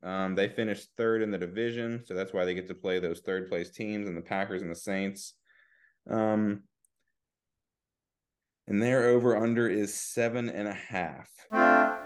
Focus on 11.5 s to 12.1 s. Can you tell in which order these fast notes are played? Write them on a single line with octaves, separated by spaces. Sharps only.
A3 C4 F4 D4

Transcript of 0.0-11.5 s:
Um, they finished third in the division, so that's why they get to play those third place teams and the Packers and the Saints. Um, and their over under is seven and a half.